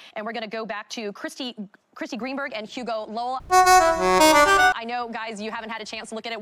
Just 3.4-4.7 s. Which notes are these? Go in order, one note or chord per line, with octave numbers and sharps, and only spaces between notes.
F#4
F#4
E4
F#3
D#4
D4
G4
F#5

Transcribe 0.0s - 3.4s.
And we're going to go back to Christy Christy Greenberg and Hugo Lowell.